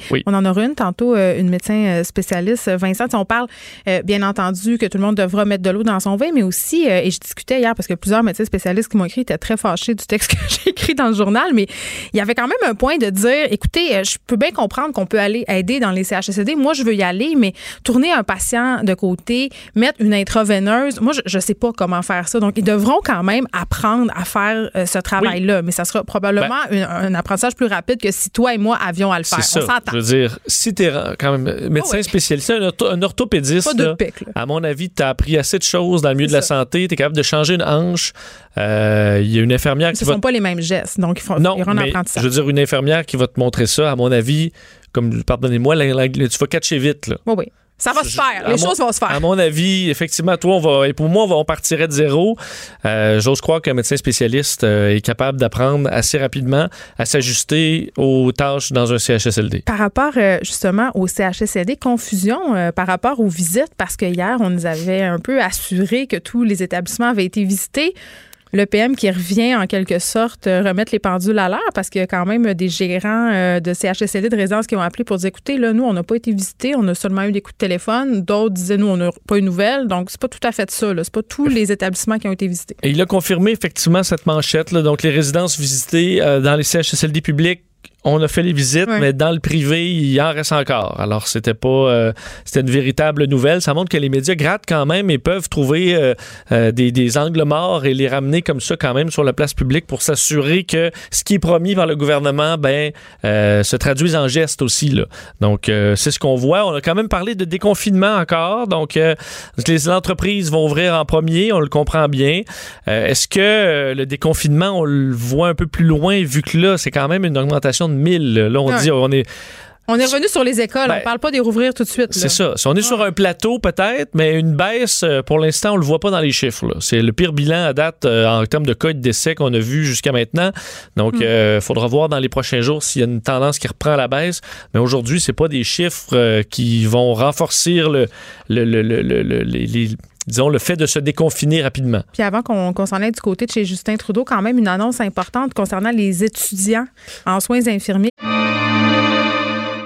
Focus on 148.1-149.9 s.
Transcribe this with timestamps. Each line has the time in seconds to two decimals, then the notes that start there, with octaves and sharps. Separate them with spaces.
148.23 A2 D4 D#4 C5 D5 D#6